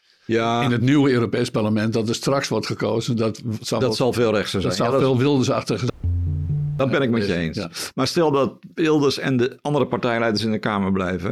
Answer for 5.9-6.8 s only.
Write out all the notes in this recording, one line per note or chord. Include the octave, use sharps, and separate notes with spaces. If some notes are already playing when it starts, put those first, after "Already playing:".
F2
D3
D3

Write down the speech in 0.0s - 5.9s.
Ja, In het nieuwe Europees parlement dat er straks wordt gekozen, dat zal, dat wel- zal veel rechtser zijn. dat zal Ja, veel wildersachtig zijn.